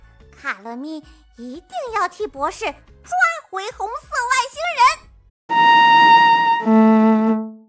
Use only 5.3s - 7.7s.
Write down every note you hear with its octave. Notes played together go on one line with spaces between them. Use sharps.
A#5
A3